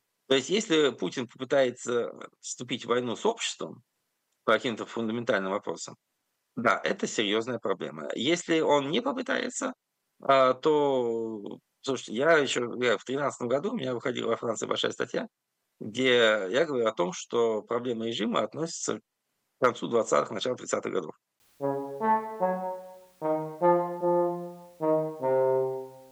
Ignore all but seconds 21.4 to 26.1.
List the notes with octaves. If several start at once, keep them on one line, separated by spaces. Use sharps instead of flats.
C#3
A3
F#3
D#3
F3
F3
D#3
C3